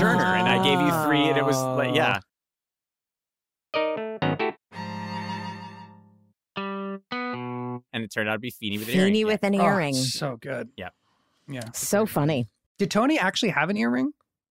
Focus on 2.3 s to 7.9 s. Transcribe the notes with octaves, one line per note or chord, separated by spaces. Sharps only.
D#4 A#4 D5 D#5
A3
G#1 D#3 F#3 B3 C#4 A#5
A3 E4 F#4 G4 A4
G#2 F3 G3 A5 A#5
G3
B3
B2